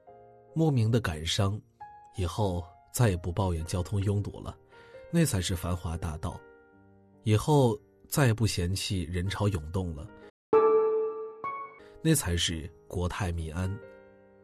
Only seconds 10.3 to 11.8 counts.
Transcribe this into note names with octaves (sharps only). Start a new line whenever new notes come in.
A4 G#5 D6 E6
C#6